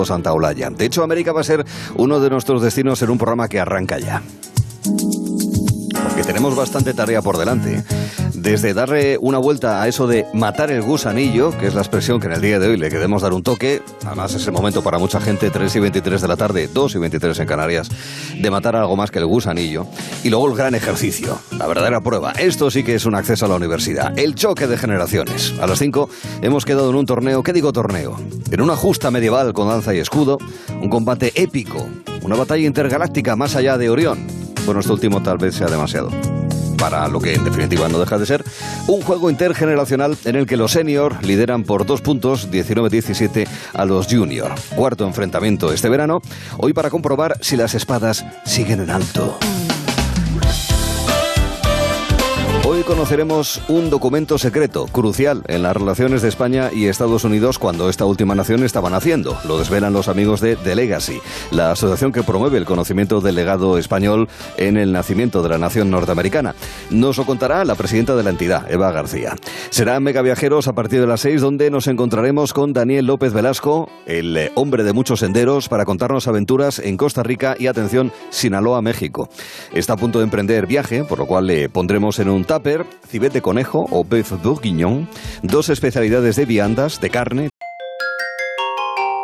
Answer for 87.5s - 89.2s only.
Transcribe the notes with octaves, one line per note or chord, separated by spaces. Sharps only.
F5
C5
C5 F6 G#6
F5 G6 A#6
C5 G#6 C7
G4 A#5 C#6
A#4 G#5 C6
G4 G5 A#5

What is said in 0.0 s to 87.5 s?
Santaolalla. De hecho, América va a ser uno de nuestros destinos en un programa que arranca ya. Porque tenemos bastante tarea por delante. Desde darle una vuelta a eso de matar el gusanillo, que es la expresión que en el día de hoy le queremos dar un toque, además es el momento para mucha gente, 3 y 23 de la tarde, 2 y 23 en Canarias, de matar algo más que el gusanillo. Y luego el gran ejercicio, la verdadera prueba. Esto sí que es un acceso a la universidad, el choque de generaciones. A las 5 hemos quedado en un torneo, ¿qué digo torneo? En una justa medieval con danza y escudo, un combate épico, una batalla intergaláctica más allá de Orión. Bueno, esto último tal vez sea demasiado para lo que en definitiva no deja de ser un juego intergeneracional en el que los senior lideran por dos puntos 19-17 a los junior. Cuarto enfrentamiento este verano, hoy para comprobar si las espadas siguen en alto. Conoceremos un documento secreto, crucial en las relaciones de España y Estados Unidos cuando esta última nación estaba naciendo. Lo desvelan los amigos de The Legacy, la asociación que promueve el conocimiento del legado español en el nacimiento de la nación norteamericana. Nos lo contará la presidenta de la entidad, Eva García. Será Mega Viajeros a partir de las 6 donde nos encontraremos con Daniel López Velasco, el hombre de muchos senderos, para contarnos aventuras en Costa Rica y, atención, Sinaloa, México. Está a punto de emprender viaje, por lo cual le pondremos en un tupper cibet de conejo o bœuf bourguignon, dos especialidades de viandas, de carne,